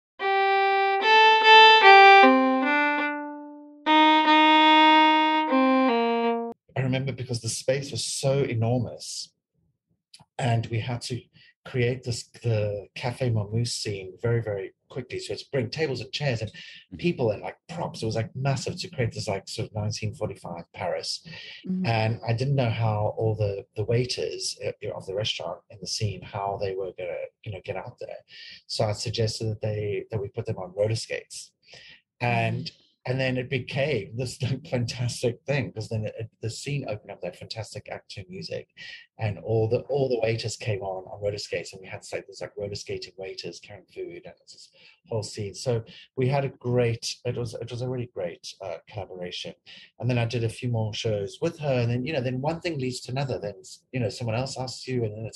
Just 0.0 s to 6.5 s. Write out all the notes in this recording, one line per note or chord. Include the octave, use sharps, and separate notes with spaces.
G4
A4
A4
G4
C4
D4
D#4
D#4
C4
A#3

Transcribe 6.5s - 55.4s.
I remember because the space was so enormous and we had to create this the cafe Momus scene very very quickly. So it's bring tables and chairs and people and like props. It was like massive to create this like sort of 1945 paris. Mhm. and i didn't know how all the the waiters uh, you know, of the restaurant in the scene how they were gonna you know get out there. So i suggested that they that we put them on roller skates. And and then it became this like, fantastic thing because then it, the scene opened up that fantastic act two music. And all the all the waiters came on on roller skates and we had like there's like roller skating waiters carrying food and it's this whole scene. So we had a great it was it was a really great uh, collaboration. And then i did a few more shows with her and then you know then one thing leads to another then you know someone else asks you and then it